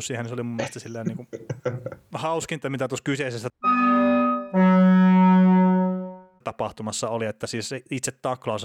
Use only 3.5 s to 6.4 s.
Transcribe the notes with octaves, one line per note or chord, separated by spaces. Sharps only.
G3 B3 D#6
F#3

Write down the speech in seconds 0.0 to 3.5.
siihen, se oli mun mielestä silleen niin kuin, hauskinta, mitä tuossa kyseisessä